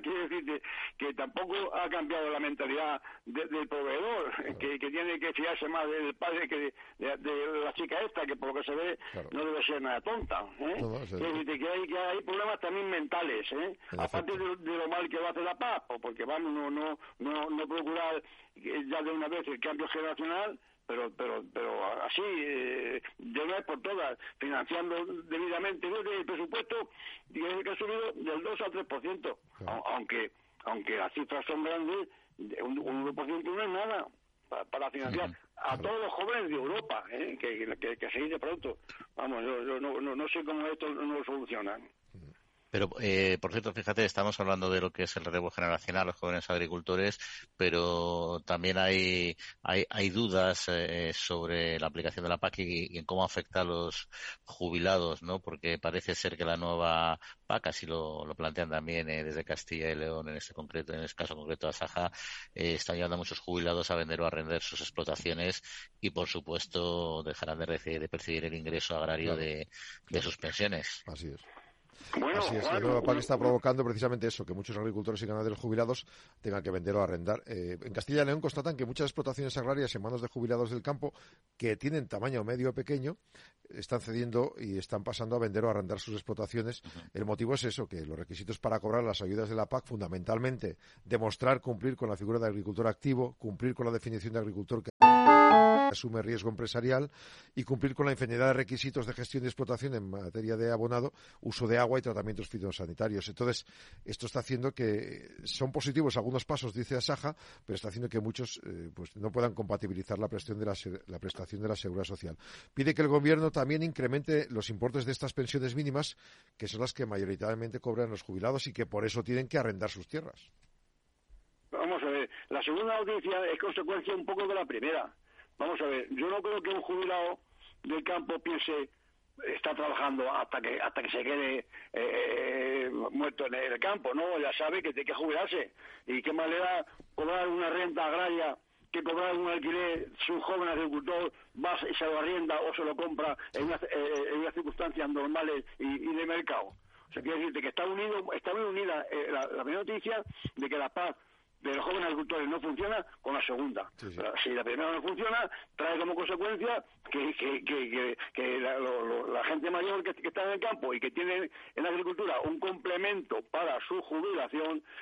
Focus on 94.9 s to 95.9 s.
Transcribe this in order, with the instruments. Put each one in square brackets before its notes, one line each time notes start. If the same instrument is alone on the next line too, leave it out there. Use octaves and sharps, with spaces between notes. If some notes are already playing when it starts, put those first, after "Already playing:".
[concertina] B3 [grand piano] A5
[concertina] D4 G#4 [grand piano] A5
[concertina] A3 [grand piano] G#5
[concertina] C#4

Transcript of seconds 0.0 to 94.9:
Quiere decir que, tampoco ha cambiado la mentalidad del proveedor, que, tiene que fiarse más del padre que de, la chica esta, que por lo que se ve no debe ser nada tonta. ¿eh? decir, que hay, que hay problemas también mentales, ¿eh? aparte de, lo mal que va a hacer la paz, porque vamos, no, no, no, no procurar ya de una vez el cambio generacional, pero pero pero así eh, de una vez por todas financiando debidamente el presupuesto que ha subido del 2 al 3% aunque aunque las cifras son grandes un, un 1% no es nada para, financiar a todos los jóvenes de Europa ¿eh? que, que, que, se dice pronto. Vamos yo, no, no, no sé cómo esto no lo solucionan pero, eh, por cierto, fíjate, estamos hablando de lo que es el relevo generacional, los jóvenes agricultores, pero también hay, hay, hay dudas eh, sobre la aplicación de la PAC y, en cómo afecta a los jubilados, ¿no? Porque parece ser que la nueva PAC, así lo, lo plantean también eh, desde Castilla y León, en este concreto, en este caso concreto de Asaja, eh, están llevando a muchos jubilados a vender o a render sus explotaciones y, por supuesto, dejarán de, recibir, de percibir el ingreso agrario de, de sus pensiones. Así es. Así es, la nueva PAC está provocando precisamente eso, que muchos agricultores y ganaderos jubilados tengan que vender o arrendar. Eh, en Castilla y León constatan que muchas explotaciones agrarias en manos de jubilados del campo que tienen tamaño medio o pequeño están cediendo y están pasando a vender o arrendar sus explotaciones. El motivo es eso, que los requisitos para cobrar las ayudas de la PAC, fundamentalmente, demostrar cumplir con la figura de agricultor activo, cumplir con la definición de agricultor que